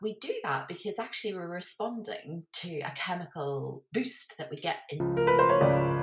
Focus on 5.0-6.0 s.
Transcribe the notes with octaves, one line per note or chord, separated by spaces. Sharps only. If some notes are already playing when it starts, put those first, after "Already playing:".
Already playing: C#2 C#3 F3
A#4
B4
C5
C#5
C#2 C#3 F3 D5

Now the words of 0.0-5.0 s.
We do that because actually we're responding to a chemical boost that we get in